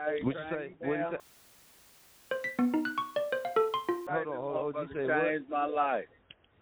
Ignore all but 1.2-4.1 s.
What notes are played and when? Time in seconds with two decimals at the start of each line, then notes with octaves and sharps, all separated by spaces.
2.31 C5
2.44 B6
2.59 B3
2.74 D#4
2.85 F#6
2.98 C#6
3.16 D5
3.32 C5
3.45 F5
3.56 A4
3.74 C6
3.89 F4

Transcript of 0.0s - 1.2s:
I ain't What you trying. say? What you say?